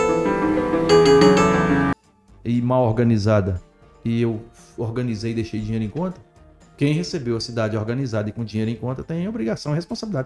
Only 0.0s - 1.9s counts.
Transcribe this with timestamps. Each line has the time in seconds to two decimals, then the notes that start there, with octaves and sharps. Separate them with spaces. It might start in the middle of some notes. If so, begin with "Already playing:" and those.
Already playing: F3 B3 A4
0.08 E3
0.25 G3
0.42 G#2
0.56 B3
0.73 E3
0.89 E2 G#4
1.05 C#3 G#4
1.21 F#3 G#4
1.37 E2 A4
1.54 E2
1.70 C#3